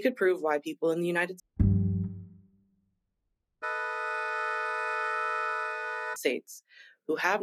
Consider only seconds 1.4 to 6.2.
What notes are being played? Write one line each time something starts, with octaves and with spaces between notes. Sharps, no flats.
G2 F3
A4 B4 D#5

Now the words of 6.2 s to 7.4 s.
States who have